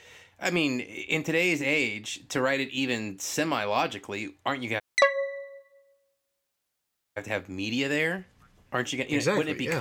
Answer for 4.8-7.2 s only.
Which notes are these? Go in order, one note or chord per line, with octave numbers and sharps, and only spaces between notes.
C#5 B6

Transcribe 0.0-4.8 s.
I mean, in today's age, to write it even semi logically, aren't you going to